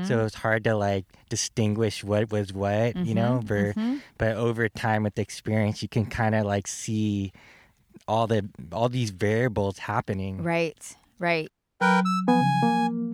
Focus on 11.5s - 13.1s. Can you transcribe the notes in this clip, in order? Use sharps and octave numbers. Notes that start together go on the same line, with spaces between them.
F#3 A#4 B4 G5 F#6
E6
F3 B3 G#5
C#3
A#3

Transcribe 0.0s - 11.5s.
So it's hard to like distinguish what was what, you know, Mm-hmm. for, over time with experience, you can kind of like see all the all these variables happening. Right, right.